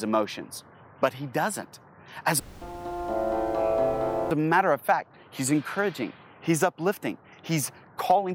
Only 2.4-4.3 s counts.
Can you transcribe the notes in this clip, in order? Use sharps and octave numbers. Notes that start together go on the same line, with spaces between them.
F3
F3
A2
A2
E3
C3
F3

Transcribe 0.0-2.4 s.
emotions, but he doesn't. As